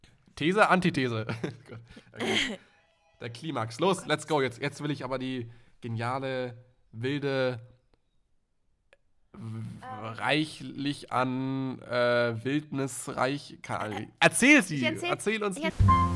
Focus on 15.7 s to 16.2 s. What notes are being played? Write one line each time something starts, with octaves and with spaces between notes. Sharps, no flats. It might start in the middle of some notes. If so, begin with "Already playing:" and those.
G2
F2 C6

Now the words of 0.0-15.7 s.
These, Antithese. okay. Der Klimax. Los, let's go. Jetzt, jetzt will ich aber die geniale, wilde, reichlich an äh, Wildnis reich. Erzähl sie! erzähl- erzähl uns die.